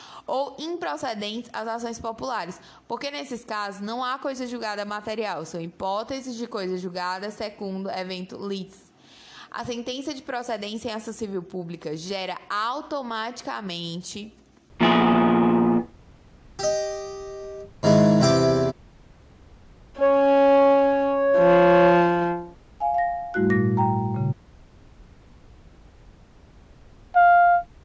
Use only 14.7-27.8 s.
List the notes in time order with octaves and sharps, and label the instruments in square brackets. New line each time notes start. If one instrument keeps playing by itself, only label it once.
[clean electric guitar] A#2 F3 B3 E4 G#4
[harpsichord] G4 D#5
G#2 D#3 E3 G#3 G#4
E2 C3 E4 G4 G5 D6
[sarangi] C#4 [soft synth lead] C#5
[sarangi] F3
[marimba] F5 G#5
F5 A#6
G#2 G3 A3 E4 F#4 F#6
A#2 A#6
G5 A#5
A#2 C#3
[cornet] F5